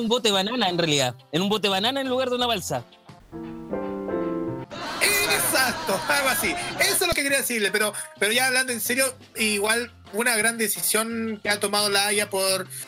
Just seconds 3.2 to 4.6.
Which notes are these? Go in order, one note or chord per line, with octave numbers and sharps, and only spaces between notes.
E3 A#3 E4
G3 D4 G4 C5
F3 C4 E4 A4 C5
C3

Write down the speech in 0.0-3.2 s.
un bote banana, en realidad. En un bote banana en lugar de una balsa.